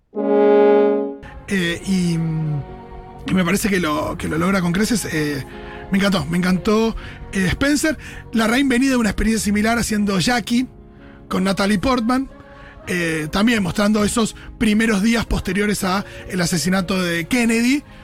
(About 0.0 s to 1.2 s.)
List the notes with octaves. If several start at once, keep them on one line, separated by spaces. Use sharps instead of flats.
G#3 A#3 C#4 G#4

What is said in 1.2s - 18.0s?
eh, y, y me parece que lo, que lo logra con creces. eh, me encantó, me encantó Spencer. La Rain venía de una experiencia similar haciendo Jackie con Natalie Portman. Eh, también mostrando esos primeros días posteriores a el asesinato de Kennedy,